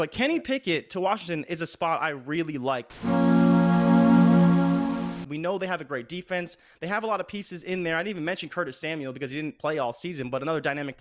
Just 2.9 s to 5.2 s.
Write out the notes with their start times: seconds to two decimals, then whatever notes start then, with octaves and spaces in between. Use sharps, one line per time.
3.03 F3 A#3 C#4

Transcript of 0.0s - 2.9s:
But Kenny Pickett to Washington is a spot I really like.